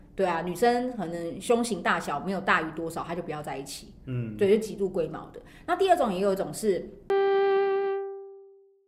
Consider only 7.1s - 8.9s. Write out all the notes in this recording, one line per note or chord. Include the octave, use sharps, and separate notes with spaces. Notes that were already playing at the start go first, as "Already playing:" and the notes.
Already playing: G4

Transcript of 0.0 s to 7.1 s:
对啊，女生可能胸型大小没有大于多少，他就不要在一起，嗯，对，就极度龟毛的。那第二种也有一种是。